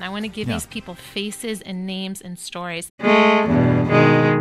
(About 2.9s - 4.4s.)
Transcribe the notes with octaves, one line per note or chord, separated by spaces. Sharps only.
G#3 A3
E2 G2 B2
B2 D#3 G#3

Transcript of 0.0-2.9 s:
I want to give Yeah. these people faces and names and stories.